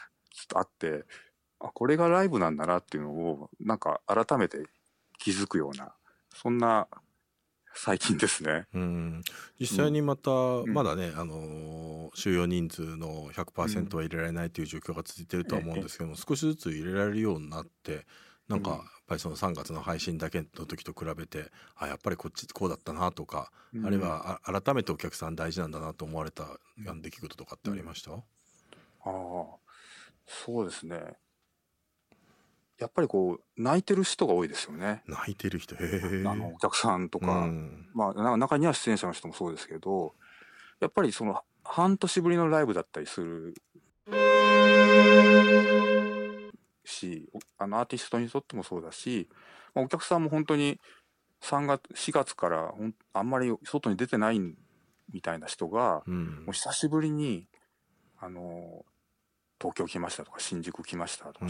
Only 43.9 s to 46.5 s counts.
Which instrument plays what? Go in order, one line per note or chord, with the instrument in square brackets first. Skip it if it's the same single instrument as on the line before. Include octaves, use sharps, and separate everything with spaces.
[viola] G#3 C5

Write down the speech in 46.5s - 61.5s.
し、おあの、アーティストにとってもそうだし、まあ、お客さんも本当に 3月、4月から あんまり外に出てないみたいな人が、うん。もう久しぶりに、あの、東京来ましたとか、新宿来ましたとか、うん。